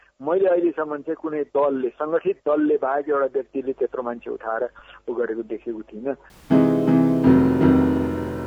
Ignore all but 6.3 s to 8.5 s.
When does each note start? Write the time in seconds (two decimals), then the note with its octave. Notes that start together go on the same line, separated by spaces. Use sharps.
6.50 C3 E3 G#3 C4 D#4
6.87 C3 E3 G#3 C4 D#4
7.24 F1 F2 C3 D#3 F#3
7.61 F1 F2 C3 D#3 F#3